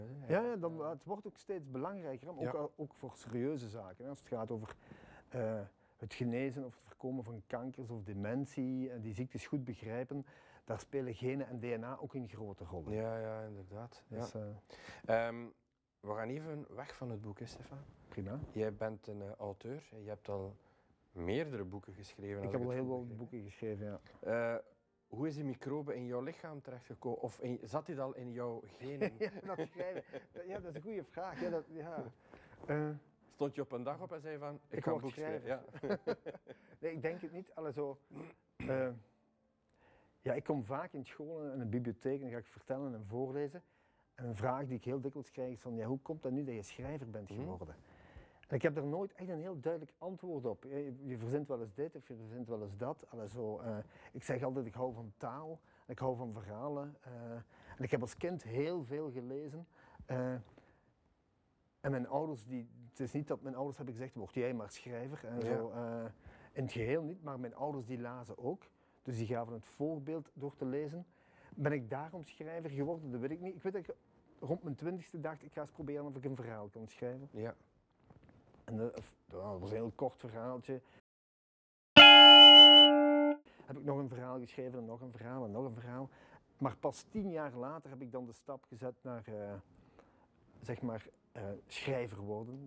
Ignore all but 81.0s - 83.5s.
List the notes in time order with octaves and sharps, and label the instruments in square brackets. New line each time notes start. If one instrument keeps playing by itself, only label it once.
[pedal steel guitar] D4 F5 G#5 [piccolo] F#7